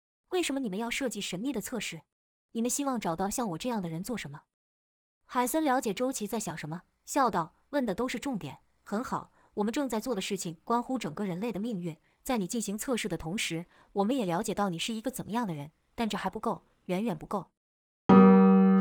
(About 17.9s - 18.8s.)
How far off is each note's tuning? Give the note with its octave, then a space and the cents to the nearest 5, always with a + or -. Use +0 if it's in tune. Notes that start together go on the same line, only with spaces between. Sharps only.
G3 -35 A#4 +30 D#6 +0